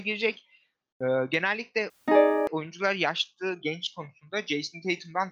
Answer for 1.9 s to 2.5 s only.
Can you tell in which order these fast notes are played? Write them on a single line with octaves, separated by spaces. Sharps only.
D#4 G#4 D5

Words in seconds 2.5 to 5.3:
oyuncular yaşlı, genç konusunda Jason Tatum'dan